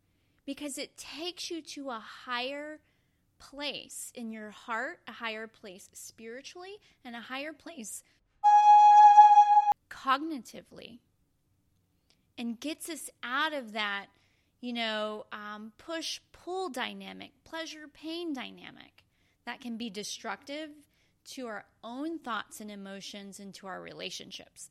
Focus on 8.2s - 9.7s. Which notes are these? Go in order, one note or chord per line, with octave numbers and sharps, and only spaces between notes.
G#5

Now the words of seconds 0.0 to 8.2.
because it takes you to a higher place in your heart, a higher place spiritually, and a higher place